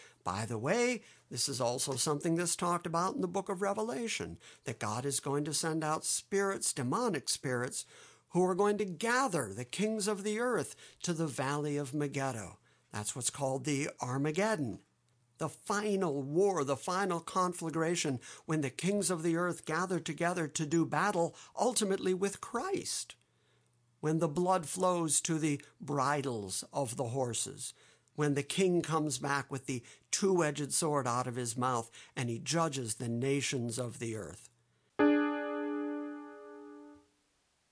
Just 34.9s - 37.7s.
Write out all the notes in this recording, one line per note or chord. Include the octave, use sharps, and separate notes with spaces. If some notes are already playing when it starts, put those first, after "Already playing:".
D4 G#4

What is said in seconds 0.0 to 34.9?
By the way, this is also something that's talked about in the book of Revelation, that God is going to send out spirits, demonic spirits, who are going to gather the kings of the earth to the valley of Megiddo. That's what's called the Armageddon. The final war, the final conflagration, when the kings of the earth gather together to do battle ultimately with Christ. When the blood flows to the bridles of the horses, when the king comes back with the two edged sword out of his mouth and he judges the nations of the earth.